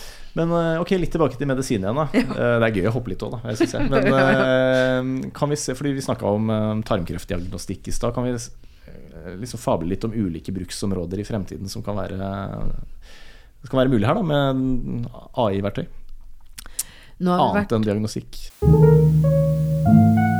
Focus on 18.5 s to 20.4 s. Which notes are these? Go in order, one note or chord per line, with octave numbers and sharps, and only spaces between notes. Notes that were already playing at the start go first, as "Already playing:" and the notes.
D2 C3 D#3 G#4
A4
A#4
C#5
G#2 E3 A3 F5
F#5